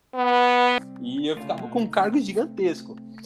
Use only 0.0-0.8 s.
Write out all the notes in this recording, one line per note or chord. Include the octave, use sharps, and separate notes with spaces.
B3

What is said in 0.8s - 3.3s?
E eu ficava com um cargo gigantesco.